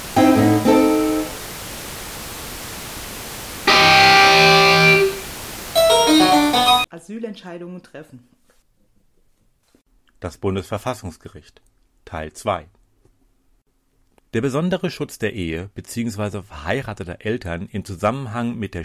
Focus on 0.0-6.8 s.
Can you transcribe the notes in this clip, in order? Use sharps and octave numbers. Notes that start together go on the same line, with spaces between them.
C4 D#4 E4 G5
A2 D3 D#4
C4 D#4 A4
G4 D#5
E5
A#4
D#4
F#3
D4
B3
D#6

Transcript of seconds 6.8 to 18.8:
Asylentscheidungen treffen das Bundesverfassungsgericht Teil 2 Der besondere Schutz der Ehe bzw. verheirateter Eltern im Zusammenhang mit der